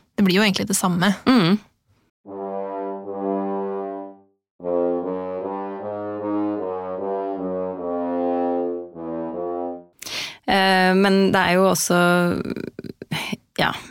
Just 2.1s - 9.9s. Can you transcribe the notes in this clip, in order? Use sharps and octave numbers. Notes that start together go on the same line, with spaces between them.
G2
G2
F2
F#2
G2
G#2
G#2
F#2
G2
F#2
F2
E2
F2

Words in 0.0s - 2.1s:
Det blir jo egentlig det samme. Mm.